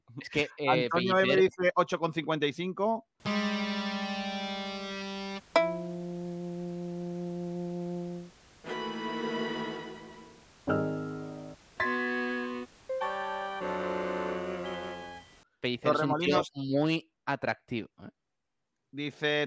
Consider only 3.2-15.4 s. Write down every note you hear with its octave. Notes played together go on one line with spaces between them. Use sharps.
G3 G#3
F3 E4
D#3 E3 A3 A#3 F#4 B5
G#1 D#3 G#4 D#5 E6 F6
B3 F#4 C6 G#6 A6 B6
C5
G3 C#5 D5 G5 A5 C#6 A6
F2 F#3 D4 A4 C5
G#5 B6 G7